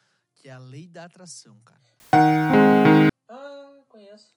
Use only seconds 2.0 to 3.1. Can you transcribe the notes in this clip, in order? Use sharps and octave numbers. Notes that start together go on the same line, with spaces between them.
D#3 F#5
G#3 C4
D#3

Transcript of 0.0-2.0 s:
Que é a lei da atração, cara.